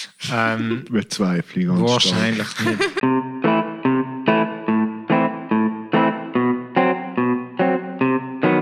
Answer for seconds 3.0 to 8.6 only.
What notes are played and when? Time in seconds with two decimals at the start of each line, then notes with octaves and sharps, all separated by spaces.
3.03 C3
3.44 E3 A3 E4
3.85 C3
4.28 E3 A3 E4
4.68 A2
5.10 E3 A3 C4 E4
5.51 A2
5.93 E3 A3 C4 E4
6.35 B2
6.76 F#3 C4
7.18 B2
7.59 F#3 C4
8.01 C3
8.43 D#3 F#3 B3